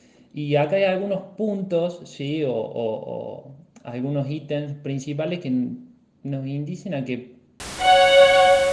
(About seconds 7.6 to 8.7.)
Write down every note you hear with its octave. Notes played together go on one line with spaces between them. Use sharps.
C#5 F#5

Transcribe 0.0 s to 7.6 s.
Y acá hay algunos puntos, ¿sí? o algunos ítems principales que nos indicen a que